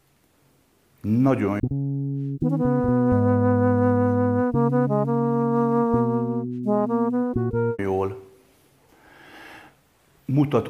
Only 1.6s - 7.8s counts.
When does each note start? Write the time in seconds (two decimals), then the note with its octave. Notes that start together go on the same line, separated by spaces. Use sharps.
1.63 B2
1.71 C#3
2.42 D#3 B3
2.50 C#4
2.58 B3
2.65 C#3
2.84 A#2
2.88 B2
3.12 G#2
4.53 C#3 A#3
4.71 B3
4.89 G#3
5.06 A#3
5.93 B2
6.65 G#3
6.88 A#3
7.11 B3
7.35 A#2 F#4
7.52 A#2 A#4